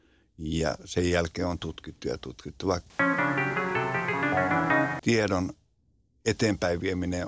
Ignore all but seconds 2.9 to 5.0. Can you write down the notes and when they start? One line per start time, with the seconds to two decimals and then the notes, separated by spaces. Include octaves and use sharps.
2.99 F3 C#4
3.18 C#3 D4
3.37 F#3 G4
3.56 F#3 G#4
3.75 C3 A4
3.94 F3 G4
4.08 G#4
4.13 C#3
4.23 D4
4.32 F#2 C#4
4.51 E3 D4
4.70 C#3 D#4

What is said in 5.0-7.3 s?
tiedon eteenpäin vieminen